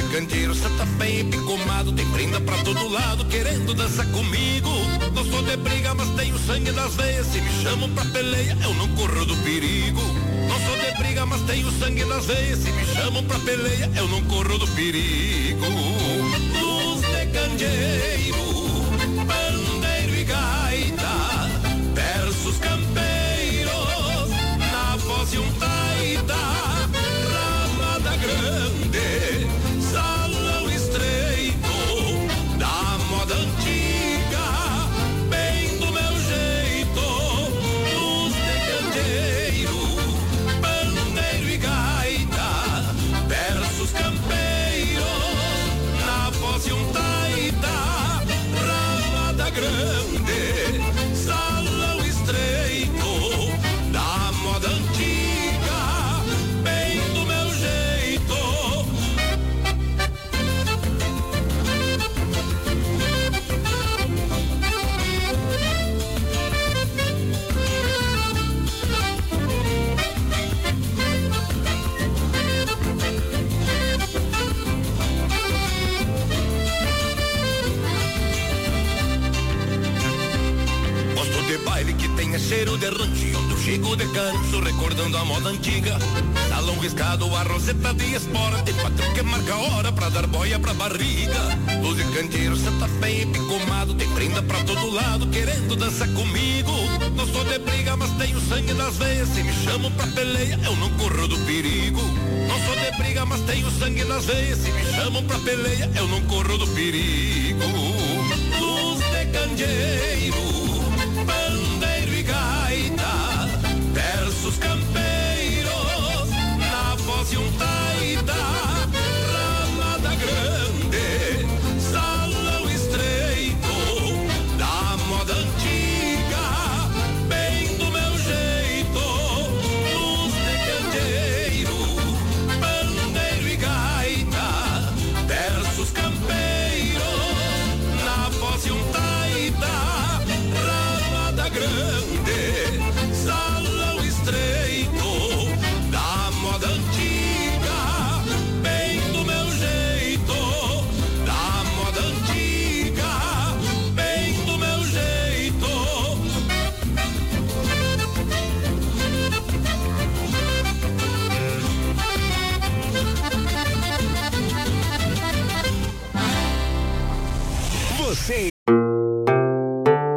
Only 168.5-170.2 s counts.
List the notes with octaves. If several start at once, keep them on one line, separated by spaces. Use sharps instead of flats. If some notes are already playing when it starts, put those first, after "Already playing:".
A#2
C3
D3